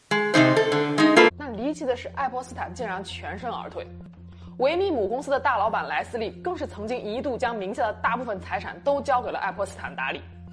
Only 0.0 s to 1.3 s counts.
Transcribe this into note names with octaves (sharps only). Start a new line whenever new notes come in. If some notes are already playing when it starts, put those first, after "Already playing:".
G#3
C3 D#3 D#4 C5
A4
D3
G#3 D#4
A#3 F4 A4 B4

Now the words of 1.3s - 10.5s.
但离奇的是，爱泼斯坦竟然全身而退。维密母公司的大老板莱斯利更是曾经一度将名下的大部分财产都交给了爱泼斯坦打理，